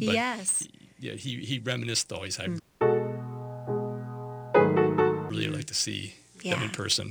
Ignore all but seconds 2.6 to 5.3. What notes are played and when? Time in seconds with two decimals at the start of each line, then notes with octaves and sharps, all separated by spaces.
2.81 B2 G#3 F#4 A4
3.67 B2 G#3
4.54 G#2 D#3 F#3 A3 G#4 B4
4.76 F#4 A4
4.98 F#4 A4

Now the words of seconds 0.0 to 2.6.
But yes. He, yeah, he he reminisced though. He said, I'd mm-hmm.